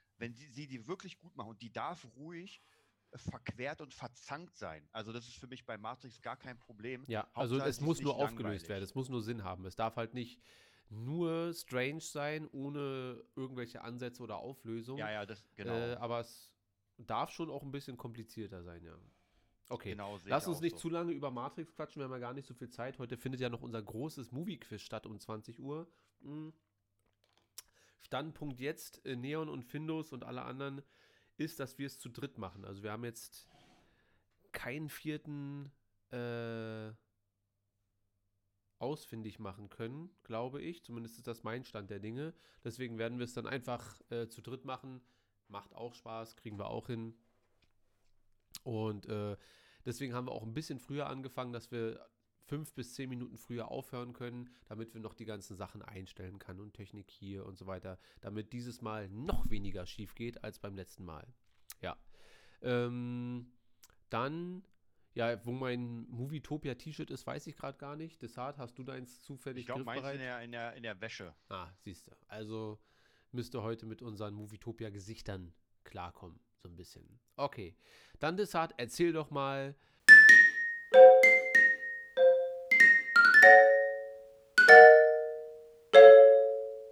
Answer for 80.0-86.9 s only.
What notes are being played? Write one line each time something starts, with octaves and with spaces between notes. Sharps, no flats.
A6
A#6
A4 C5 F#5
C7
A#6
C5 F5
C7
A#6
F6
F#6
A6
A4 C#5 F#5 A#6
F#6
A#4 D#5 F#5 A6
A4 C#5 F5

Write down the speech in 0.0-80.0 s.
wenn sie, sie die wirklich gut machen und die darf ruhig verquert und verzankt sein. Also das ist für mich bei Matrix gar kein Problem. Ja, also Hauptsache, es sie muss nur aufgelöst langweilig. werden. Es muss nur Sinn haben. Es darf halt nicht nur strange sein, ohne irgendwelche Ansätze oder Auflösungen. Ja, ja, das genau. Äh, aber es darf schon auch ein bisschen komplizierter sein, ja. Okay, Genau, lass uns nicht so. zu lange über Matrix quatschen, wir haben ja gar nicht so viel Zeit. Heute findet ja noch unser großes Movie-Quiz statt um 20 Uhr. Mhm. Standpunkt jetzt, äh, Neon und Findus und alle anderen, ist, dass wir es zu dritt machen. Also wir haben jetzt keinen vierten äh, ausfindig machen können, glaube ich. Zumindest ist das mein Stand der Dinge. Deswegen werden wir es dann einfach äh, zu dritt machen. Macht auch Spaß, kriegen wir auch hin. Und äh, deswegen haben wir auch ein bisschen früher angefangen, dass wir fünf bis zehn Minuten früher aufhören können, damit wir noch die ganzen Sachen einstellen können und Technik hier und so weiter, damit dieses Mal noch weniger schief geht als beim letzten Mal. Ja. Ähm, dann, ja, wo mein Movietopia T-Shirt ist, weiß ich gerade gar nicht. Desart, hast du deins zufällig ich glaube, meins in der, in, der, in der Wäsche. Ah, siehst du. Also müsst ihr heute mit unseren Movietopia-Gesichtern klarkommen. So ein bisschen. Okay. Dann, Desart, erzähl doch mal.